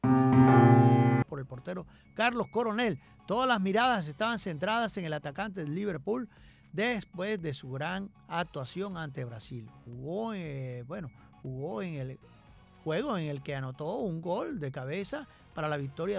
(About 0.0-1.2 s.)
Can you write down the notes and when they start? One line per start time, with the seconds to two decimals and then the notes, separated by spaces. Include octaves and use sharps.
0.04 C3
0.32 C3
0.47 A#2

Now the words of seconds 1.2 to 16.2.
por el portero Carlos Coronel. Todas las miradas estaban centradas en el atacante del Liverpool después de su gran actuación ante Brasil. Jugó, eh, bueno, jugó en el juego en el que anotó un gol de cabeza para la victoria